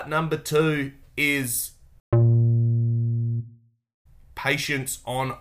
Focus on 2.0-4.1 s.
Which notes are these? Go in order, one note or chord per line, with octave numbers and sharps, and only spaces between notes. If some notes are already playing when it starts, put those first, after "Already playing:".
A#2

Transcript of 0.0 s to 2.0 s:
number two is